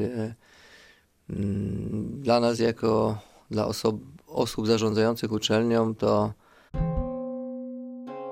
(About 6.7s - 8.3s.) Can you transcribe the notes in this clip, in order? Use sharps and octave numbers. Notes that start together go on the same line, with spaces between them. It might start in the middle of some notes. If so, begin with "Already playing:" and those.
C#3 E3 C4 C#5
B3
C#3 C4 C#4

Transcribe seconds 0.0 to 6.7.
E, mm, dla nas, jako dla osob, osób zarządzających uczelnią, to